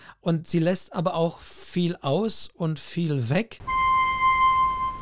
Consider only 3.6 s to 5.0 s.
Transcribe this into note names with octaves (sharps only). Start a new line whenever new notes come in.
C6